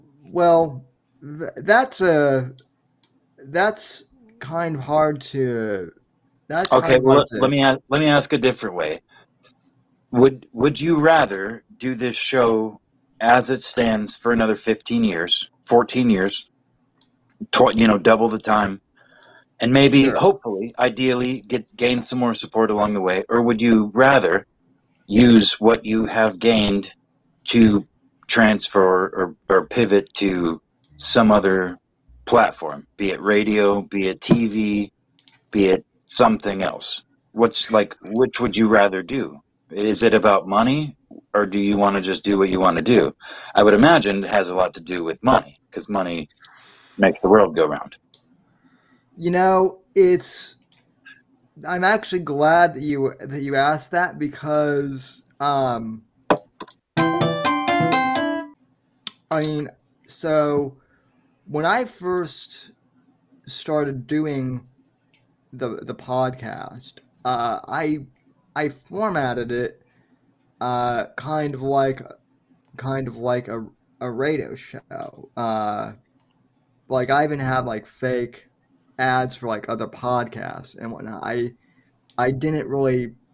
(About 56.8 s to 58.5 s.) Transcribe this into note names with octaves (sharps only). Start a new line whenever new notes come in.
E3 E4 G5 C6
F4
E3 E4 D5
D4 G5 C6
D4 F4
E3 E4
C4 C5 G5
C4
D4 E4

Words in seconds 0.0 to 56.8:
well, th- that's a that's kind of hard to. That's Okay, kind well, to. let me ask, let me ask a different way. Would would you rather do this show as it stands for another 15 years, 14 years, tw- you know, double the time, and maybe, Sure. hopefully, ideally, get gain some more support along the way, or would you rather use what you have gained to transfer or, or pivot to some other platform, be it radio, be it TV, be it something else? What's like, which would you rather do? Is it about money, or do you want to just do what you want to do? I would imagine it has a lot to do with money, because money makes the world go round. You know, it's. I'm actually glad that you that you asked that because, um,